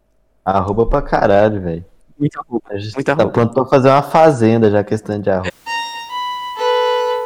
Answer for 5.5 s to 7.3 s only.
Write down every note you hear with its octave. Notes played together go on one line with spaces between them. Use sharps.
A#5
B5
A4 B4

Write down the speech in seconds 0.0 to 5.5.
Arroba pra caralho, velho. Muita roupa. A gente Muita tá roupa. pronto pra fazer uma fazenda já, questão de arroba.